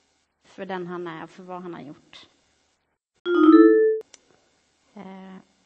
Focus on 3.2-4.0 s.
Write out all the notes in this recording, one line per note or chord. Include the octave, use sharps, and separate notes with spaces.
F4
D#4
E4
A4